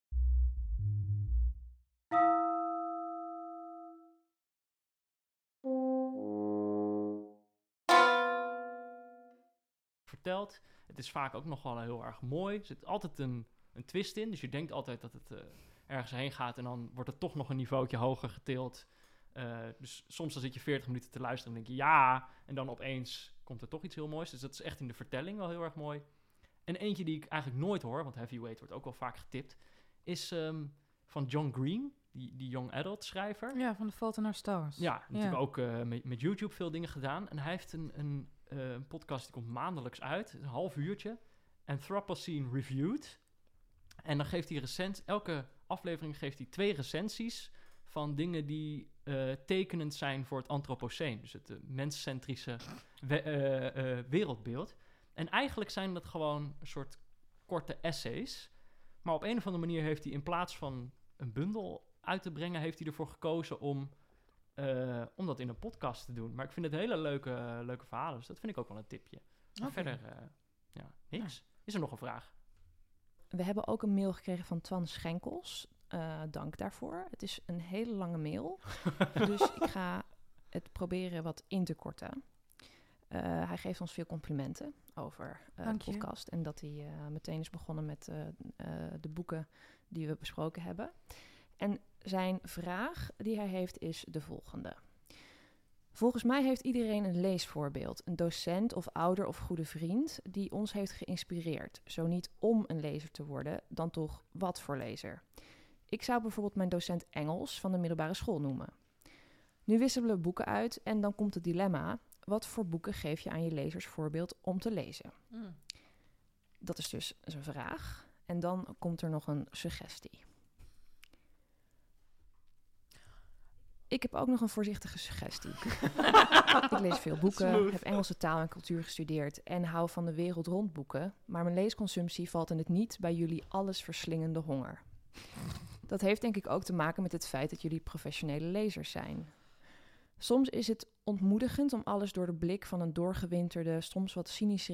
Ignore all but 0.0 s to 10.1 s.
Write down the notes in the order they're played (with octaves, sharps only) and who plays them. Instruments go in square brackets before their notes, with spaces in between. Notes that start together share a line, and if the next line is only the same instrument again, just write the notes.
[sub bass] B1
G#1
G#2
G#2
A#1
[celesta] E4 F5 D#6 E6
[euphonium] C4
G#2
[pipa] B3 C4 F4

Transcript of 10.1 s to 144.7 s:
verteld. Het is vaak ook nog wel heel erg mooi. Er zit altijd een, een twist in, dus je denkt altijd dat het eh, ergens heen gaat en dan wordt het toch nog een niveautje hoger getild. Eh, dus soms dan zit je 40 minuten te luisteren en denk je ja. En dan opeens komt er toch iets heel moois. Dus dat is echt in de vertelling wel heel erg mooi. En eentje die ik eigenlijk nooit hoor, want Heavyweight wordt ook wel vaak getipt, is ehm, van John Green, die, die young adult schrijver. Ja, van de Fault in Our Stars. Ja, natuurlijk ook uh, met, met, YouTube veel dingen gedaan. En hij heeft een, een, uh, een podcast die komt maandelijks uit, een half uurtje. Anthropocene Reviewed. En dan geeft hij recent, elke aflevering geeft hij twee recensies van dingen die uh, tekenend zijn voor het antropoceen. Dus het uh, menscentrische we uh, wereldbeeld. En eigenlijk zijn dat gewoon een soort korte essays. Maar op een of andere manier heeft hij in plaats van een bundel uit te brengen, heeft hij ervoor gekozen om, om dat in een podcast te doen. Maar ik vind het hele leuke, leuke verhalen, dus dat vind ik ook wel een tipje. Maar okay. verder, ja, niks. Is er nog een vraag? We hebben ook een mail gekregen van Twan Schenkels. Uh, dank daarvoor. Het is een hele lange mail. dus ik ga het proberen wat in te korten. Uh, hij geeft ons veel complimenten over uh, de podcast. En dat hij meteen is begonnen met de boeken die we besproken hebben. En zijn vraag die hij heeft is de volgende. Volgens mij heeft iedereen een leesvoorbeeld, een docent of ouder of goede vriend die ons heeft geïnspireerd. Zo niet om een lezer te worden, dan toch wat voor lezer. Ik zou bijvoorbeeld mijn docent Engels van de middelbare school noemen. Nu wisselen we boeken uit en dan komt het dilemma: wat voor boeken geef je aan je lezers voorbeeld om te lezen? Mm. Dat is dus een vraag. En dan komt er nog een suggestie. Ik heb ook nog een voorzichtige suggestie. ik lees veel boeken, Smooth. heb Engelse taal en cultuur gestudeerd en hou van de wereld rond boeken. Maar mijn leesconsumptie valt in het niet bij jullie alles verslingende honger. Dat heeft denk ik ook te maken met het feit dat jullie professionele lezers zijn. Soms is het ontmoedigend om alles door de blik van een doorgewinterde, soms wat cynische